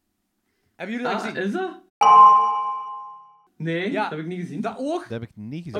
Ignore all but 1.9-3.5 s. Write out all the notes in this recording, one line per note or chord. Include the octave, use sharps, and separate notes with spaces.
G#5 C6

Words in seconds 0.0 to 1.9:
Hebben jullie dat Ah, gezien? is dat?